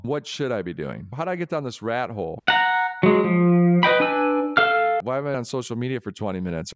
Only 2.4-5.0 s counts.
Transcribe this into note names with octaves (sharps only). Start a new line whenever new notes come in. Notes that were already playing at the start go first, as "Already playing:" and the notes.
F#5 A#5
F#3 G#3
F3
B4 D#5 G5 B5
D4 B4 G#5 E6
A4 F5 F6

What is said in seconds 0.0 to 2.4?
What should I be doing? How do I get down this rat hole?